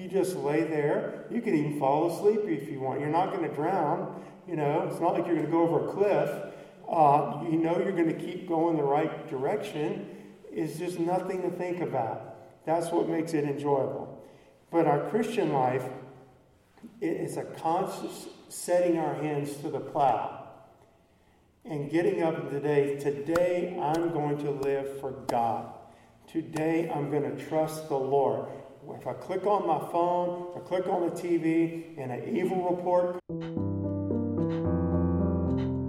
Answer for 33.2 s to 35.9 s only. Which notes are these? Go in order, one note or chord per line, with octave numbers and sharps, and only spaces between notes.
E3
G2
D4
A#3
E3
F2
F2
G3
C3